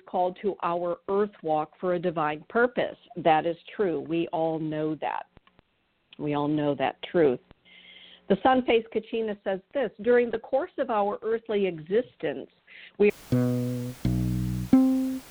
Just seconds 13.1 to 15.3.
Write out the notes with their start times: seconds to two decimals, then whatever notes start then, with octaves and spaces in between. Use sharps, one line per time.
13.32 B2
14.05 B1
14.73 C4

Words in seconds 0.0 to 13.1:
called to our earth walk for a divine purpose. That is true. We all know that. We all know that truth. The sun faced Kachina says this During the course of our earthly existence, we